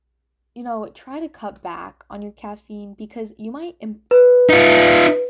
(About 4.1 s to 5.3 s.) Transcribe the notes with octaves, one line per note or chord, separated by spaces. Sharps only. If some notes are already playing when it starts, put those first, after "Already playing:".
B4
D#4 F4